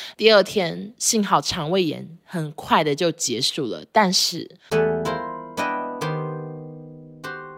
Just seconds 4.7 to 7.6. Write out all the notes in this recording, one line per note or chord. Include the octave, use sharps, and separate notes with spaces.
E2 G3 A3 E5 F#5 G#5
E4 F4 A#4 C5
B3 D4 E4 B4 D#5 G5
D#3 B3 G4 C5
F#4 G4 C5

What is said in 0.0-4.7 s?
第二天幸好肠胃炎很快的就结束了，但是